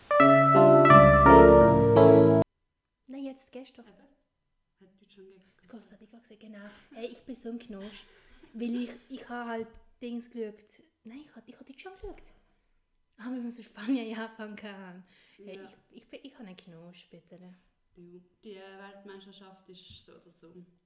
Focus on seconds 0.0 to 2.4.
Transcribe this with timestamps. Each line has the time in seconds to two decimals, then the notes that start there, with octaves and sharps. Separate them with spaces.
0.11 D5
0.20 C#3 E5
0.54 G3 D4 F4
0.85 E5
0.90 C#2 D5
1.25 C#3 F3 A3 A#4
1.61 A2
1.96 E3 A3 C#4 E4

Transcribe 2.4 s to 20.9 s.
Nein, jetzt gestern. Eben. Hat Deutschland gegen Costa Rica gesehen, genau. Hey, ich bin so ein Knosch. Weil ich, ich habe halt Dings geschaut. Nein, ich habe, ich habe Deutschland geschaut. Aber ich muss so Spanien, Japan kann. Hey, Ja. ich, ich, bin, ich habe einen Knosch, bitte. Die, die Weltmeisterschaft ist so oder so